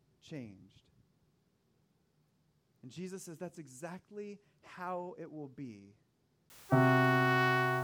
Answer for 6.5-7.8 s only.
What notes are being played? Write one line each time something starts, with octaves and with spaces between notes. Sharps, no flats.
C3 F#4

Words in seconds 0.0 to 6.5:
changed. And Jesus says, That's exactly how it will be